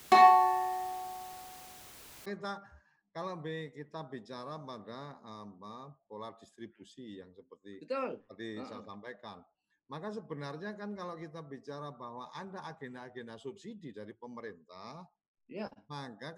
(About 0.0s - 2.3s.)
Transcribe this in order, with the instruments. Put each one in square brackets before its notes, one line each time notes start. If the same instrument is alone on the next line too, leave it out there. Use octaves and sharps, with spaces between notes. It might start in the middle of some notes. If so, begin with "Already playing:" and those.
[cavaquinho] F#4 A5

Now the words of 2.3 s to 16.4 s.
kita kalau kita bicara pada apa pola distribusi yang seperti Betul. tadi uh -uh. saya sampaikan, maka sebenarnya kan kalau kita bicara bahwa ada agenda-agenda subsidi dari pemerintah, Ya. Maka